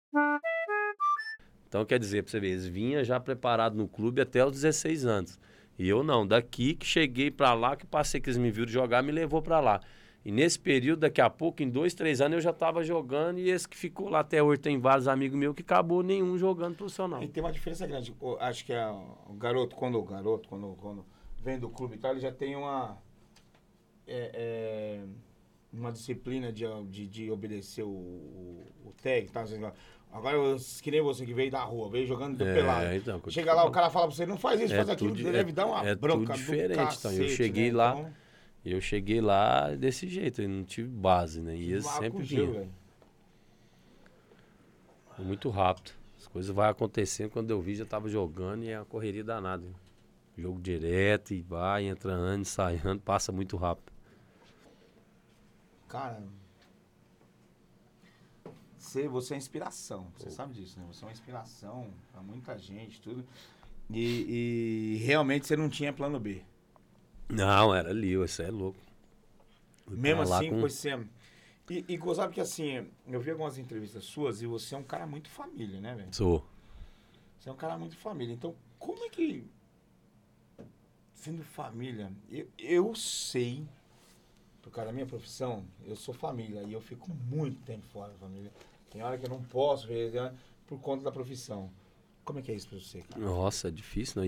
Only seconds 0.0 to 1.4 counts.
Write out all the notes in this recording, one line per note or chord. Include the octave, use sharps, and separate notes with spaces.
D4
E5
G#4
D6
A6